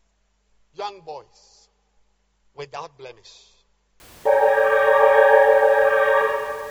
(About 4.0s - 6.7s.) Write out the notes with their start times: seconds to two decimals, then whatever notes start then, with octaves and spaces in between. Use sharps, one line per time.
4.25 A4 C#5 D5 G5 G#5 A#5